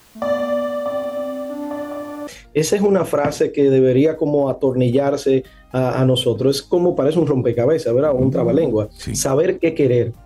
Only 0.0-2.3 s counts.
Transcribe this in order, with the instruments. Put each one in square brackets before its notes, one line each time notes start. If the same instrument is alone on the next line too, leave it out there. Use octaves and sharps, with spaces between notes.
[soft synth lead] A3
[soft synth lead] B3 [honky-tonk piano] D5
[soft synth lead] C4 [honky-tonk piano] D5
[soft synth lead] C4
D4
[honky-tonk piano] D5
D5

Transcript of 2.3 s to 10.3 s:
Esa es una frase que debería como atornillarse a, a nosotros. Es como parece un rompecabezas, ¿verdad? Un trabalengua. Sí. Saber qué querer.